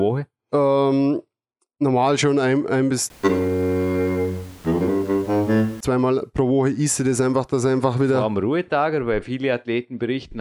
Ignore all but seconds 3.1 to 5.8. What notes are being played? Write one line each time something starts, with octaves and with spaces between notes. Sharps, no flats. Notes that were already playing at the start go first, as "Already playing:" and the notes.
G2
F#2
E2
F2
F#2
G2
G2
G#2
A2